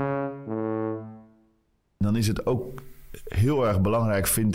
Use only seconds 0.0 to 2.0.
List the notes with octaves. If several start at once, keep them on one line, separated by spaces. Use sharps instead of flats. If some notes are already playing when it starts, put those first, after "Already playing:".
Already playing: C#3
A2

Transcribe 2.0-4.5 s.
dan is het ook heel erg belangrijk, vind